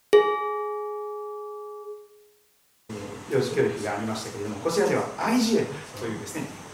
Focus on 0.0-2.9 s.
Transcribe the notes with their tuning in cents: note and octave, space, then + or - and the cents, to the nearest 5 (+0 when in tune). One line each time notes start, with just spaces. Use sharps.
G#4 +10